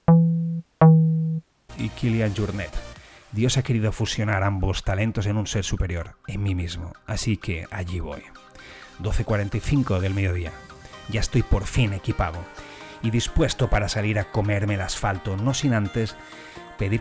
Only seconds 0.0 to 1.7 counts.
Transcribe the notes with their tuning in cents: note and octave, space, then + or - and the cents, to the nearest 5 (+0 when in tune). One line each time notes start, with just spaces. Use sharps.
E3 +15
E3 -45